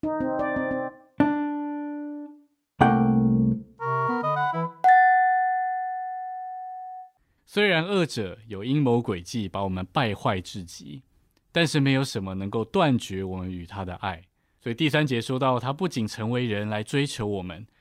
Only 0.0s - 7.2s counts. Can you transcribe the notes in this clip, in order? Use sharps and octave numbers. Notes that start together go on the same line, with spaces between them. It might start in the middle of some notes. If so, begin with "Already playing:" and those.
D#4
C4
D5
C4
C4
D4
C2 A3 A#3 F#5 G5
C3 A#4 C#6
B3
D3 D#5 B5
F#5
E3 E4
F#5 A6